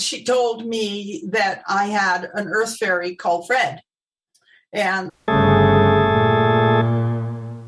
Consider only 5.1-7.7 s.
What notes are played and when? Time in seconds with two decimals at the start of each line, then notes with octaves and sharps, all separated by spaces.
5.28 G1 C#3 A3 G#4 A4
6.11 A#2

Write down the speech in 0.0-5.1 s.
she told me that I had an earth fairy called Fred. And